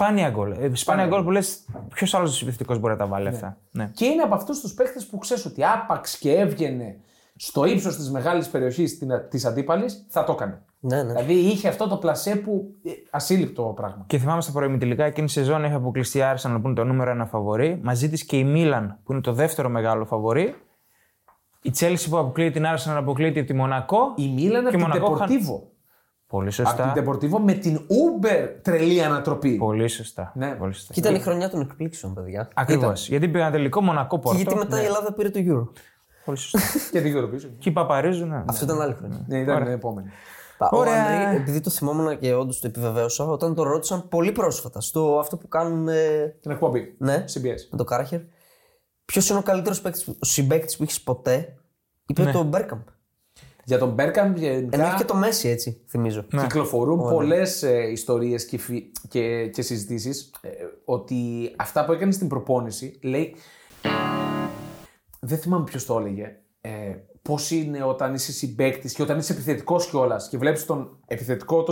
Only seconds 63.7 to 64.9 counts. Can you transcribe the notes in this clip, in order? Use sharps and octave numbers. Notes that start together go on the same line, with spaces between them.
A2 D3 F#3 G#3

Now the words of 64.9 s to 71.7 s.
Δεν θυμάμαι ποιος το έλεγε. Ε, Πώς είναι όταν είσαι συμπέκτη και όταν είσαι επιθετικός κιόλας και βλέπεις τον επιθετικό το